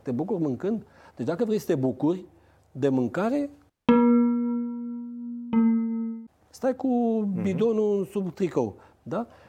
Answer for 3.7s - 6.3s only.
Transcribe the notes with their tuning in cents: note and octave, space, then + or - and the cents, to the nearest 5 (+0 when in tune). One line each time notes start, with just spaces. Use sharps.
A#3 +45
A#3 -45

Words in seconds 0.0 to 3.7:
Te bucuri mâncând? Deci dacă vrei să te bucuri de mâncare,